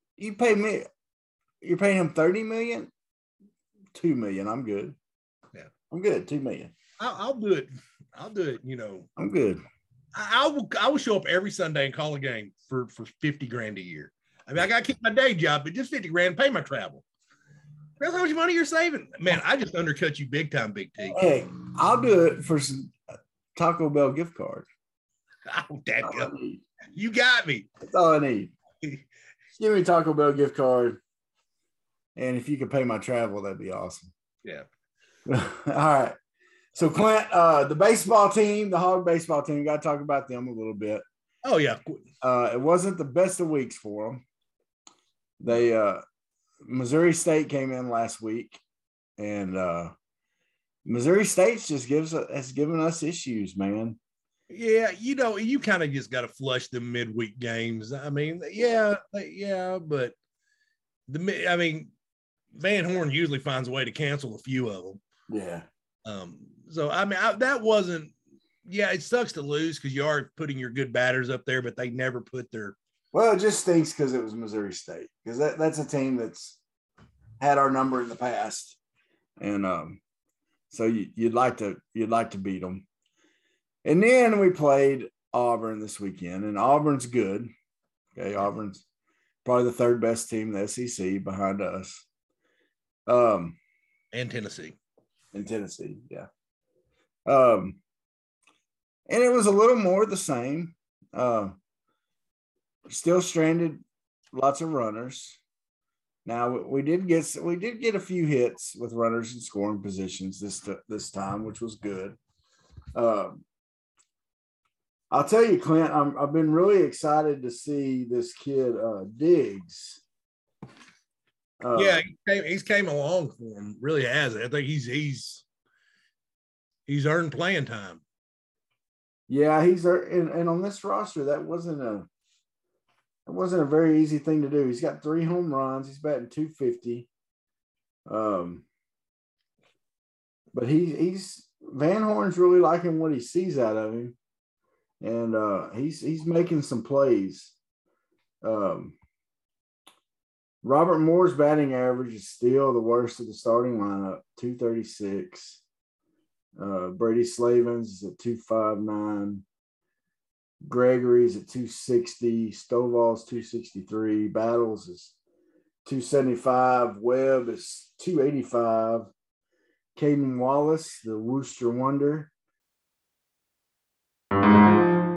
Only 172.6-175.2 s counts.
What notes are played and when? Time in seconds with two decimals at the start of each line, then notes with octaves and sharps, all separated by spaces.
174.31 G2
174.43 G#2
174.55 G#2
174.67 F3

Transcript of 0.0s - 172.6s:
you pay me, you're paying him 30 million, 2 million. I'm good. Yeah. I'm good. 2 million. I'll, I'll do it. I'll do it. You know, I'm good. I, I will. I will show up every Sunday and call a game for for fifty grand a year. I mean, I got to keep my day job, but just fifty grand, pay my travel. That's how much money you're saving, man. I just undercut you big time, Big T. Hey, I'll do it for some Taco Bell gift card. Oh, dad, That's all I need. you got me. That's all I need. Give me a Taco Bell gift card. And if you could pay my travel, that'd be awesome. Yeah. All right. So Clint, uh, the baseball team, the Hog baseball team, got to talk about them a little bit. Oh yeah. Uh, it wasn't the best of weeks for them. They uh, Missouri State came in last week, and uh, Missouri State just gives has given us issues, man. Yeah, you know, you kind of just got to flush the midweek games. I mean, yeah, yeah, but the I mean, Van Horn usually finds a way to cancel a few of them. Yeah, Um, so I mean, I, that wasn't. Yeah, it sucks to lose because you are putting your good batters up there, but they never put their. well, it just stinks because it was Missouri State because that, that's a team that's had our number in the past, and um, so you, you'd like to you'd like to beat them. And then we played Auburn this weekend, and Auburn's good. Okay, Auburn's probably the third best team in the SEC behind us. Um, And Tennessee. in Tennessee, yeah. Um, and it was a little more the same. Uh, still stranded, lots of runners. Now we- did get we did get a few hits with runners in scoring positions this this time, which was good. Um, I'll tell you, Clint, I'm, I've been really excited to see this kid uh, Diggs. Uh, yeah, he came, he's came along for him. Really has. I think he's he's he's earned playing time. Yeah, he's and, and on this roster, that wasn't a that wasn't a very easy thing to do. He's got three home runs. He's batting two fifty. Um, but he he's Van Horn's really liking what he sees out of him, and uh, he's he's making some plays. Um, Robert Moore's batting average is still the worst of the starting lineup, two thirty six. Uh, Brady Slavens is at 259. Gregory's at 260. Stovall's 263. Battles is 275. Webb is 285. Cayden Wallace, the Wooster Wonder,